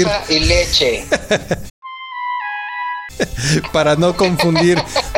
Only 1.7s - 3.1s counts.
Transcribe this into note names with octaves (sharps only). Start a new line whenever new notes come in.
C6
B5
G#5
B5